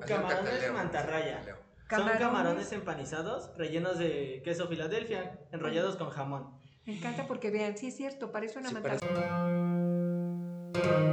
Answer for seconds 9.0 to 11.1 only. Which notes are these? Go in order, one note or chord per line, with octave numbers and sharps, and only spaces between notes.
F3
F3
F3
D#3